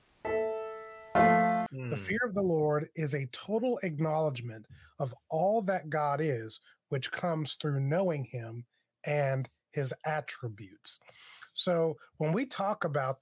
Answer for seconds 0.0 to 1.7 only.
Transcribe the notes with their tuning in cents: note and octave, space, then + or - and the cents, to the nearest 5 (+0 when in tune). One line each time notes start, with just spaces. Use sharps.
A4 +0 E5 +0
F3 +0 A3 +0 F4 +0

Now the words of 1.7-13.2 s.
mm. the hmm. fear of the Lord is a total acknowledgement of all that God is, which comes through knowing him and his attributes. So when we talk about